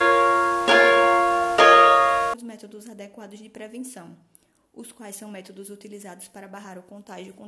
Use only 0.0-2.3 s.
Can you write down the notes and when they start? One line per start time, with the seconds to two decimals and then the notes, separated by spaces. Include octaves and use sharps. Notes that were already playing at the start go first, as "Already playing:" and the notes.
Already playing: F4 A#4 C#5 F5
0.68 F4 A#4 C#5
1.58 F4 A#4 C#5 D#5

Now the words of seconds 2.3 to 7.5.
os métodos adequados de prevenção, os quais são métodos utilizados para barrar o contágio com